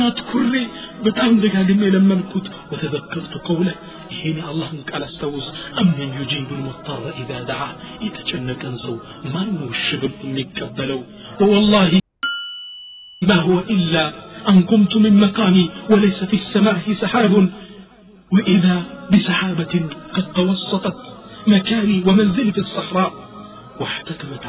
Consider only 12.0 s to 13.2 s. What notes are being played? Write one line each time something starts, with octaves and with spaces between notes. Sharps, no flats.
F6 F#7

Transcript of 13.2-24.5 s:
ማ ሁወ ኢላ أن قمت من مقامي وليس في السماء سحاب وإذا بسحابة قد توسطت مكاني ومنزلي في الصحراء واحتكمت